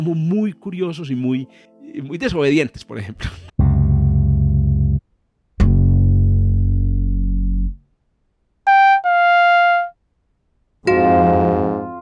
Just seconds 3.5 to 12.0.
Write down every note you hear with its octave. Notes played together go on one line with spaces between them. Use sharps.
C#2 F#2 C3
F#1 F#2
G5
F5
F2 G#2 F4 F#4